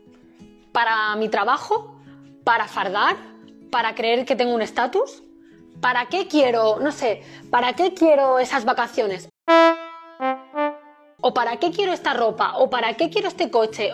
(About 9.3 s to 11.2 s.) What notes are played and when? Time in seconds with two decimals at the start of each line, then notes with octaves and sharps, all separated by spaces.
9.48 E4
10.20 C4
10.56 D4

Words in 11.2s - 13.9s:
¿O para qué quiero esta ropa? ¿O para qué quiero este coche?